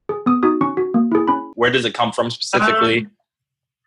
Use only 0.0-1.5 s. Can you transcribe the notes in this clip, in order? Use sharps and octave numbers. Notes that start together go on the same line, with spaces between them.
G#4
B3 D#6
D#4 F#4 D#6
C#4 C#6
F#4
A#3
E4 G#4
C#4 B5